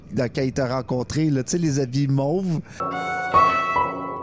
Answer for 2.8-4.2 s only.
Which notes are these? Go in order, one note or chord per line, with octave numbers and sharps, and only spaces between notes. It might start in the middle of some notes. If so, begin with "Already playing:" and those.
Already playing: C#6 E6
F#5
E5 C#6
B5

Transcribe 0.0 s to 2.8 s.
dans quand il t'a rencontré, là, tu sais, les habits mauves.